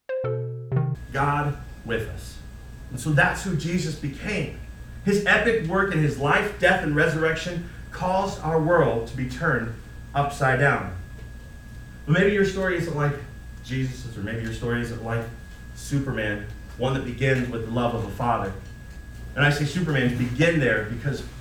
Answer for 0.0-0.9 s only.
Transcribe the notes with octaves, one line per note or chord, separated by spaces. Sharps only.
C5
B2 A4
C3 D#3